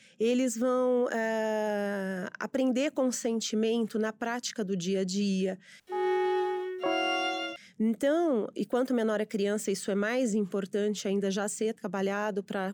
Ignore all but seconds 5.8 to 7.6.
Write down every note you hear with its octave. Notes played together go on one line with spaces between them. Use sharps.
F#4 G#4
E4 F#4 C#5 F5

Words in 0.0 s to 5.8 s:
eles vão é, aprender consentimento na prática do dia a dia.